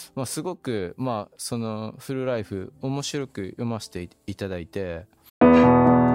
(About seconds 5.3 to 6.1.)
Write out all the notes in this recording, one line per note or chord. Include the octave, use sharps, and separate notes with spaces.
E2 B3
B2
E2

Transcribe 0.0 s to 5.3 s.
まあ、すごく、まあ、その、フルライフ、面白く読ませていただいて、